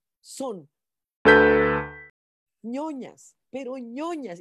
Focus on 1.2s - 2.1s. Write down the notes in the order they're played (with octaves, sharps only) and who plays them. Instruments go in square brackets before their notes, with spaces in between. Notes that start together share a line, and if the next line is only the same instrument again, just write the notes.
[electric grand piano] D2 D3 A4 B4 G6 B6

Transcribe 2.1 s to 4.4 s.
ñoñas, pero ñoñas.